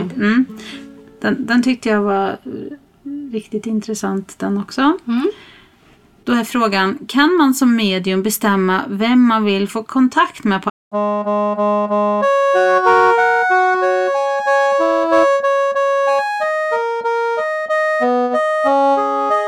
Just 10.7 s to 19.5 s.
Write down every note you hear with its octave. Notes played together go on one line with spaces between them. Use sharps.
G#3
G#3
G#3
G#3
C#5
F#4
A#4
F#5
F#4
C#5
G#5
C#5
E4
C#5
C#5
C#5
G#5
D#5
A#4
A#4
D#5
D#5
B3
D#5
C#4
G#4
D#5